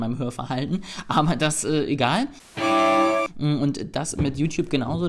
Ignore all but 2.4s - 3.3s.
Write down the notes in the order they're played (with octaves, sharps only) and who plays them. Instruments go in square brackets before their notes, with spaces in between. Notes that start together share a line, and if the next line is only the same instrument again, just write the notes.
[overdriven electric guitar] D4 G4 [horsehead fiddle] E4 [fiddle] C#5 D6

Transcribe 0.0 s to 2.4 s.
meinem Hörverhalten. Aber das äh, egal.